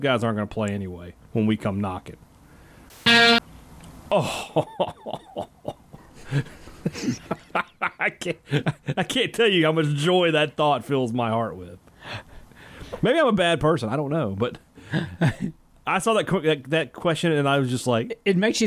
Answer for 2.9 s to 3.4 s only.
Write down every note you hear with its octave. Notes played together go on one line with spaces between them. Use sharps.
A#3